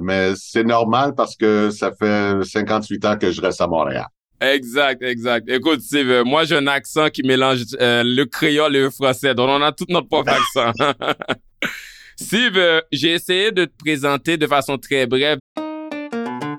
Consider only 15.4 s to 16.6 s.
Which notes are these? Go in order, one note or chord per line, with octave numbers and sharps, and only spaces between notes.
D#4
D4
A#3
B2
D3